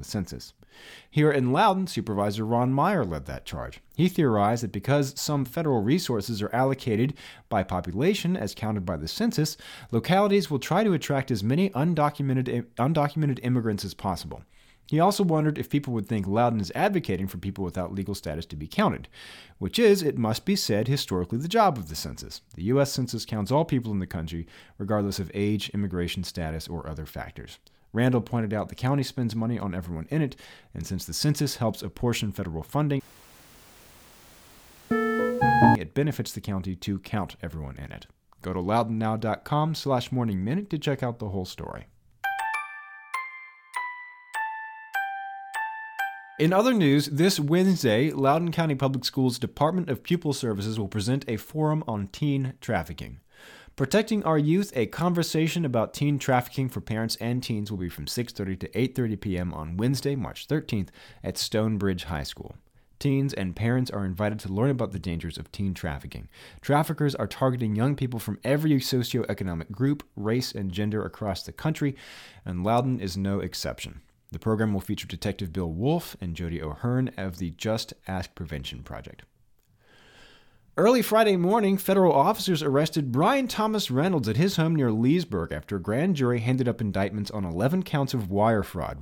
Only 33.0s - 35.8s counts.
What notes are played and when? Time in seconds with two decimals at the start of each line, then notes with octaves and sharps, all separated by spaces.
34.91 A#3 A4
35.19 B4
35.41 D2 C3 A#3 G#5
35.61 A#1 A5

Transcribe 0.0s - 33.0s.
the census. Here in Loudoun, Supervisor Ron Meyer led that charge. He theorized that because some federal resources are allocated by population as counted by the census, localities will try to attract as many undocumented, undocumented immigrants as possible. He also wondered if people would think Loudoun is advocating for people without legal status to be counted, which is, it must be said, historically the job of the census. The U.S. Census counts all people in the country, regardless of age, immigration status, or other factors. Randall pointed out the county spends money on everyone in it, and since the census helps apportion federal funding,